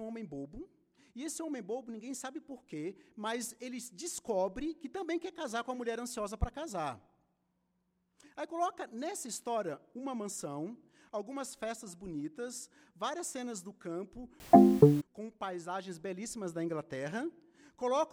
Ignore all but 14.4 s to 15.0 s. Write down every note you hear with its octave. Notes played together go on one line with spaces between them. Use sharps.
G#3 C4 F4
D3